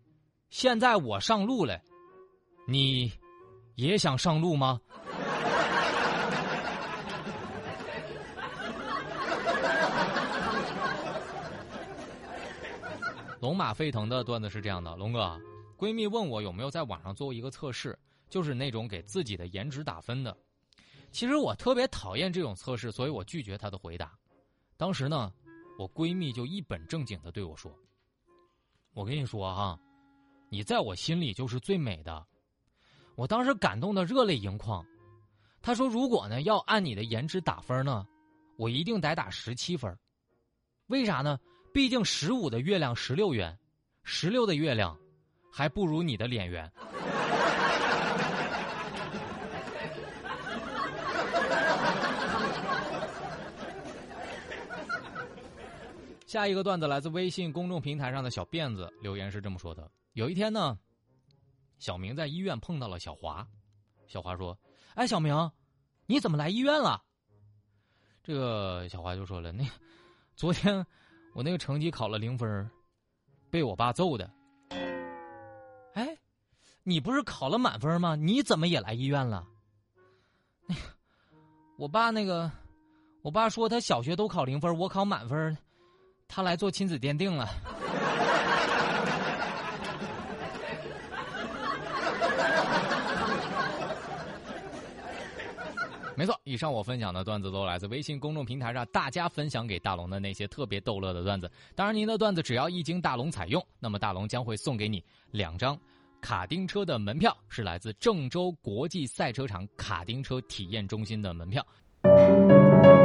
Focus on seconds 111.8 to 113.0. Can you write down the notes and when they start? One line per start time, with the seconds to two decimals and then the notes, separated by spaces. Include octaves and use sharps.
112.04 F#2 D5
112.28 G3
112.49 D3 C#5
112.72 F#2
112.84 C#5